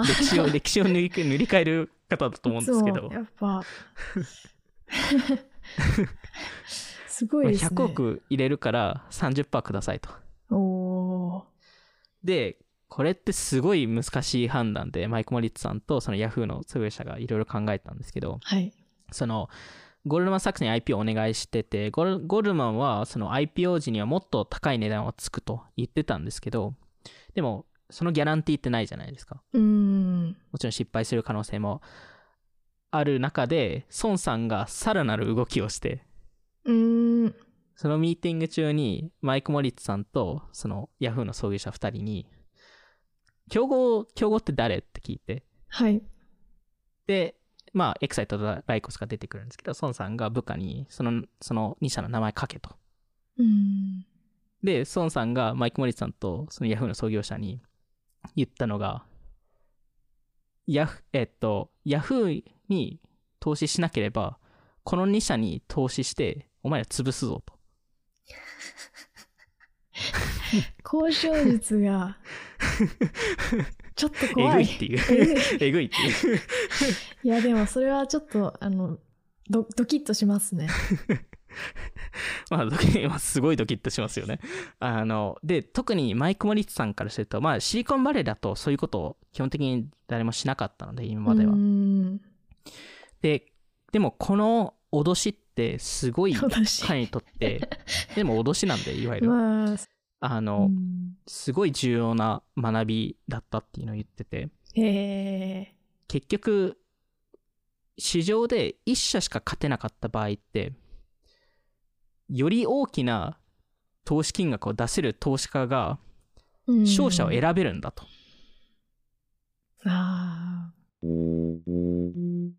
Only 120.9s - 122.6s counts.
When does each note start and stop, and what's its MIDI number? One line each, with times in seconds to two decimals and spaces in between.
121.03 121.52 40
121.67 122.06 41
122.15 122.45 53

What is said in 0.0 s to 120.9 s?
歴史を、歴史を塗り塗り替える方だと思うんですけど。やっぱ、すごいまあですね。100億入れるから30%くださいと。おー。で、これってすごい難しい判断で、マイク・モリッツさんとその Yahoo の創業者がいろいろ考えたんですけど、はい。その、ゴールドマン・サックスに IPO をお願いしてて、ゴールゴールドマンはその IPO 時にはもっと高い値段をつくと言ってたんですけど、でも、そのギャランティーってないじゃないですか。うーん。もちろん失敗する可能性もある中で、孫さんがさらなる動きをして、うーん。そのミーティング中に、マイク・モリッツさんと、その、ヤフーの創業者二人に、競合、競合って誰？って聞いて、はい。で、まあ、エクサイトとライコスが出てくるんですけど、孫さんが部下に、その、その2社の名前書けと。うん。で、孫さんがマイク・モリッツさんと、そのヤフーの創業者に言ったのが、ヤフ、えっと、ヤフーに投資しなければ、この2社に投資して、お前ら潰すぞと。交渉術が、ちょっとえ怖い。ぐいっていう。えぐいっていう。いや、でもそれはちょっと、あの、ドドキッとしますね。まあ、ドキまあすごいドキッとしますよね。あの、で、特にマイク・モリッツさんからすると、まあ、シリコンバレーだとそういうことを基本的に誰もしなかったので、今まではう。ん。で、でもこの脅しってすごい私。彼にとって、でも脅しなんで、いわゆる。まあ、あの、うんすごい重要な学びだったっていうのを言ってて。結局、市場で一社しか勝てなかった場合って、より大きな投資金額を出せる投資家がうん勝者を選べるんだと。あ